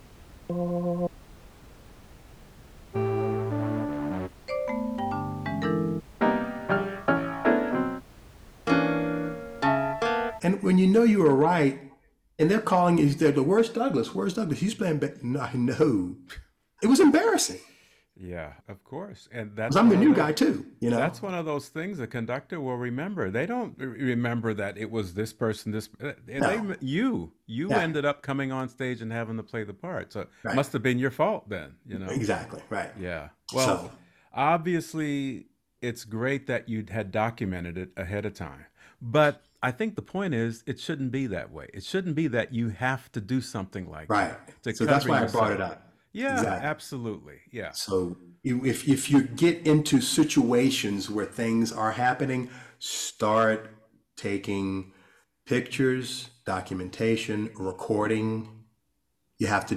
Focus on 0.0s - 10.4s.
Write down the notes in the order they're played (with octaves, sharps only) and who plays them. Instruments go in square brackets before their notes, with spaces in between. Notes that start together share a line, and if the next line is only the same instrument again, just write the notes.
[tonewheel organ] F3
[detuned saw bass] A2 [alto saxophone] G4
[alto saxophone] D4
[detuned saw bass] D2
F#2
[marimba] C5 D5 D6
A3 B3
G2 G5
D3 D4 A5
E3 G#3 C#4
E3 G#3 D4 E4 A4 A#4
[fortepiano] C3 G3 A#3 B3 D#4
A#1 G3 F6
A1 C#4 F6
A3 B3 C#4 D4 E4 A#4
B2 F#3 C4
[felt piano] E3 D4 [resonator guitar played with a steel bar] A#3 C#4
[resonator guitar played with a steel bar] C#3 [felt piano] E5 A5
[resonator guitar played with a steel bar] A#3 B3